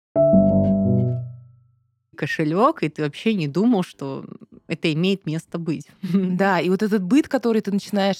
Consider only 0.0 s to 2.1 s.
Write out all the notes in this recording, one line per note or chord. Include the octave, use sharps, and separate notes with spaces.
D3 E5
G1
G2
G2
B2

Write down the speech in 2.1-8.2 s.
кошелек, и ты вообще не думал, что это имеет место быть. Да, и вот этот быт, который ты начинаешь